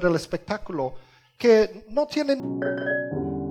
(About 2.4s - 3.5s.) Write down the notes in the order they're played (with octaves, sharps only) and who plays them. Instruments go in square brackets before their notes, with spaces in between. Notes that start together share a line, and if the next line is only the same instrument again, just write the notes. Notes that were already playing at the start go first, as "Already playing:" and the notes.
Already playing: [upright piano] C#2 B2 F#3 C#4
[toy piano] C#5
C#5
D5
[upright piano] E2 D3 G3 C#4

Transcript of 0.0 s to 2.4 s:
del espectáculo que no tienen